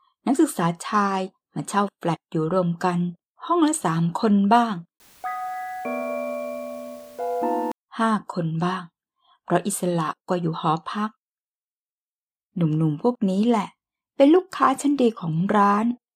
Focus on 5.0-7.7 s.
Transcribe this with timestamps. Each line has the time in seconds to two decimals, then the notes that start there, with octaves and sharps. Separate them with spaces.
5.24 F#5 D#6 G#6 B6
5.85 B3 A#4 D5 E5 C#6 D7
7.19 B4 F5 G#5
7.41 A#3 B3 D#4 F4 A5 A#5